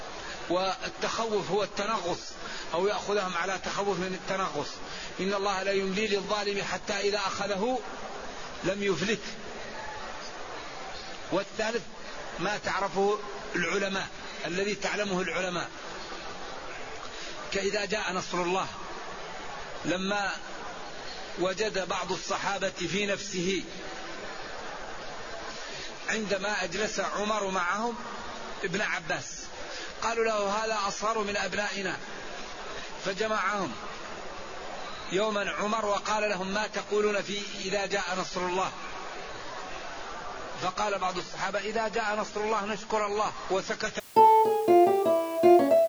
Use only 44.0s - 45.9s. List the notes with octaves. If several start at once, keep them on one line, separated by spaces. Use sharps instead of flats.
A4
G#4
F4
G4
E4
F4
C#4
E5